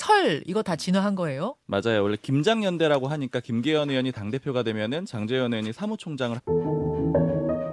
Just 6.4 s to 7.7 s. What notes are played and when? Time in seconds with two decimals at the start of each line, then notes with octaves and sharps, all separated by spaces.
6.47 E2 A4
6.65 D#3
6.81 D#2
6.98 C#3 E3
7.15 E2 C#5
7.32 D#3
7.49 D#5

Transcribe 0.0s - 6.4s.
설 이거 다 진화한 거예요. 맞아요. 원래 김장연대라고 하니까 김계현 의원이 당 대표가 되면은 장재현 의원이 사무총장을